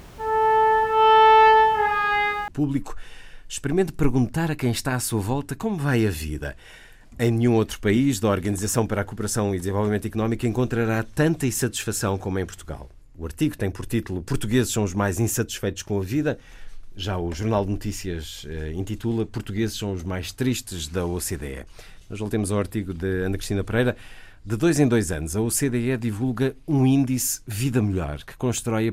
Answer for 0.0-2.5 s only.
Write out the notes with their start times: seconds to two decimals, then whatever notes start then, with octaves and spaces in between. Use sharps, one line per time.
0.20 A4
0.82 A4
1.74 G#4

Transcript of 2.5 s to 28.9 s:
Público, experimente perguntar a quem está à sua volta como vai a vida. Em nenhum outro país da Organização para a Cooperação e Desenvolvimento Económico encontrará tanta insatisfação como em Portugal. O artigo tem por título Portugueses são os mais insatisfeitos com a vida. Já o Jornal de Notícias eh, intitula Portugueses são os mais tristes da OCDE. Nós voltemos ao artigo de Ana Cristina Pereira. De dois em dois anos, a OCDE divulga um índice Vida Melhor, que constrói a